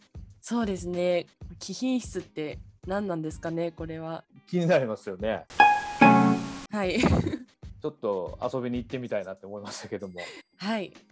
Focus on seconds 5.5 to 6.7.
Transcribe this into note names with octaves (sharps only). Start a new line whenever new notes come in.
G#5
C3 D#3 F#3 A3 C#4 G#5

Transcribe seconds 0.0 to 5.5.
そうですね。貴品質って何なんですかねこれは。気になりますよね。